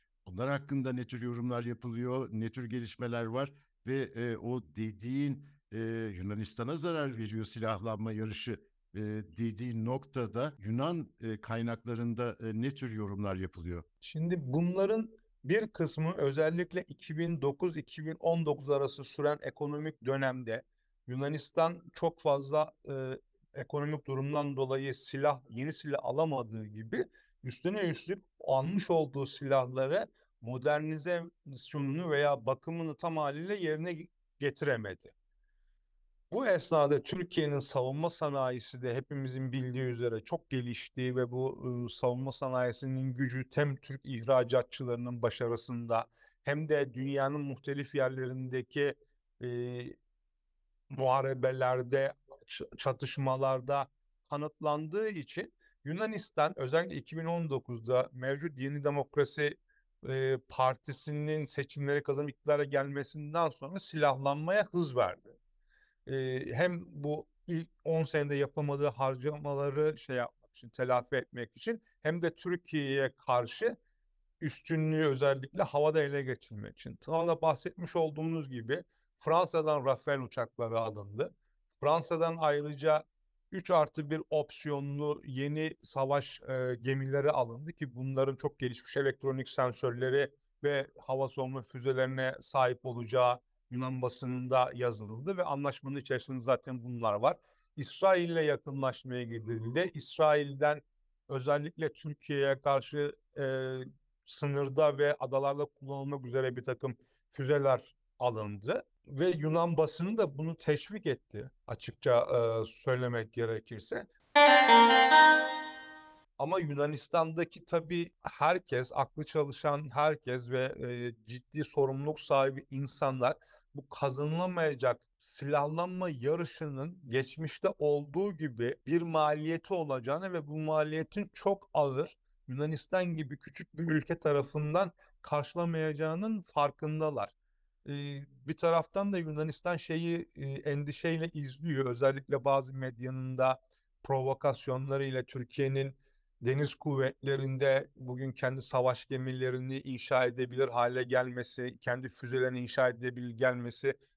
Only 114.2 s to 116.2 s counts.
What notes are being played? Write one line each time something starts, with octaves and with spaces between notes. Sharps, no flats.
D4
C4
A#3
C4
D#4